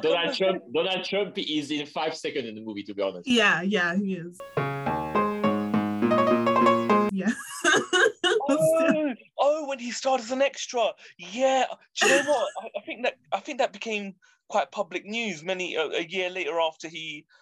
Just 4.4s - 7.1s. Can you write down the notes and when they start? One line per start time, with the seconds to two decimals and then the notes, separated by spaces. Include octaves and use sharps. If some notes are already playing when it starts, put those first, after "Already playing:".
Already playing: C#5
4.57 C#3
4.86 D#2
5.15 G#3 C5
5.44 G#2 C#5
5.74 G#2
6.02 A#2
6.11 D#5
6.18 C#5
6.27 A#2 D#5
6.46 C#5
6.56 C5
6.61 A#2 C#5
6.89 G#3 C5